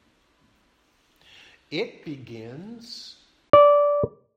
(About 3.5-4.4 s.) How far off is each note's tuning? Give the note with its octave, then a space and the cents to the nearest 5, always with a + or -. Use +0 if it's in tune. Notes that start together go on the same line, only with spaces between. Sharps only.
D5 -15